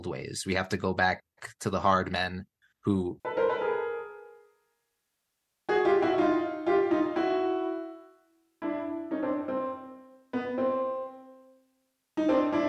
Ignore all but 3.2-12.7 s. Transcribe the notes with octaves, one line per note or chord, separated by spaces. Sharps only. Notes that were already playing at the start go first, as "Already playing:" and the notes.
A4 B4
A#4 C5
A4 B4
G#4 A#4
F#4 G#4
F4 G4
E4 F#4
D#4 F4
F4 G4
D#4 F4
E4 F#4
D4 E4
C#4 D#4
C4 D4
C4
B3
C4
D#4
C4 D4
D4 E4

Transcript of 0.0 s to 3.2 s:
ways. We have to go back to the hard men who